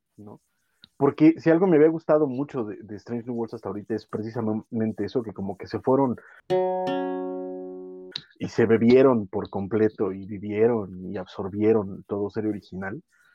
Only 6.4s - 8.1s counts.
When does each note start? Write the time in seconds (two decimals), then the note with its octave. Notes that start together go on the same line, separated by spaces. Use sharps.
6.50 F#3
6.87 C#4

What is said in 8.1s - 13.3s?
y se bebieron por completo y vivieron y absorbieron todo serie original